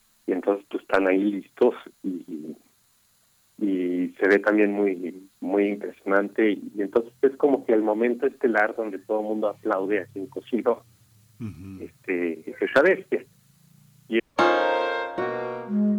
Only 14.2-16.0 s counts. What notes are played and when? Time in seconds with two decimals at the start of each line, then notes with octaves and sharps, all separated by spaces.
14.39 C#4 D#4 F4 A4 A#4 C5
15.18 B2 A#3 F#4
15.68 G#3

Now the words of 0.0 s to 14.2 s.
y entonces pues están ahí listos y, y se ve también muy muy impresionante. Y, entonces es como que el momento estelar donde todo el mundo aplaude a quien cocinó este esa bestia. Y